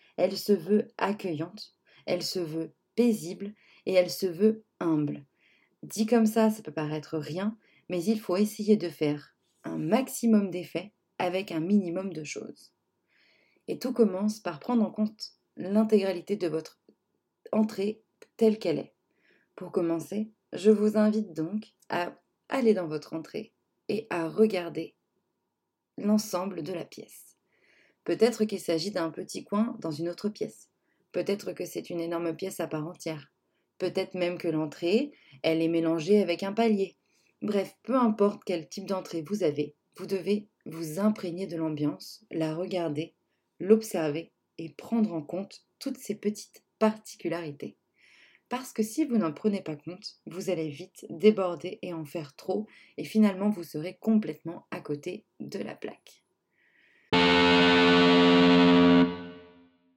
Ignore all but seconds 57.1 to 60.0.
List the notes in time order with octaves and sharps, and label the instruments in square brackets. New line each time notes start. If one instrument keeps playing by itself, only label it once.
[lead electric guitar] C4 A4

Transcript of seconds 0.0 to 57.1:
elle se veut accueillante, elle se veut paisible et elle se veut humble. Dit comme ça, ça peut paraître rien, mais il faut essayer de faire un maximum d'effets avec un minimum de choses. Et tout commence par prendre en compte l'intégralité de votre entrée telle qu'elle est. Pour commencer, je vous invite donc à aller dans votre entrée, et à regarder l'ensemble de la pièce. Peut-être qu'il s'agit d'un petit coin dans une autre pièce. Peut-être que c'est une énorme pièce à part entière. Peut-être même que l'entrée, elle est mélangée avec un palier. Bref, peu importe quel type d'entrée vous avez, vous devez vous imprégner de l'ambiance, la regarder, l'observer et prendre en compte toutes ces petites particularités. Parce que si vous n'en prenez pas compte, vous allez vite déborder et en faire trop, et finalement vous serez complètement à côté de la plaque.